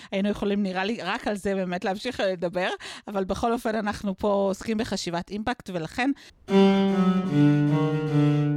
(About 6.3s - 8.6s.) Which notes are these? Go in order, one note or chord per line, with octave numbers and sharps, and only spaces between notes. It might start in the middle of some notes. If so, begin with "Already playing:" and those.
G3
F#3
D3
D#3
D3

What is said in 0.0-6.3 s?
היינו יכולים, נראה לי, רק על זה באמת להמשיך לדבר, אבל בכל אופן אנחנו פה עוסקים בחשיבת אימפקט, ולכן